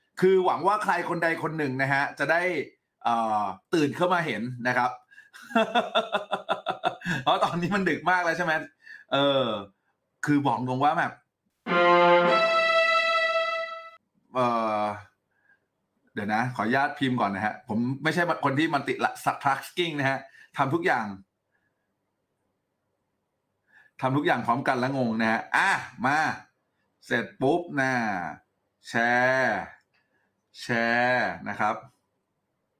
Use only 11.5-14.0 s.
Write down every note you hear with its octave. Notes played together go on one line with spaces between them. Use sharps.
F3
E5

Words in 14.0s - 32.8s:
เออเดี๋ยวนะ ขออนุญาตพิมพ์ก่อนนะฮะ ผมไม่ใช่คนที่มันติดสักทักกิ้งนะฮะทำทุกอย่างทำทุกอย่างพร้อมกันแล้วงงนะฮะอะมาเสร็จปุ๊บนะแชร์แชร์นะครับ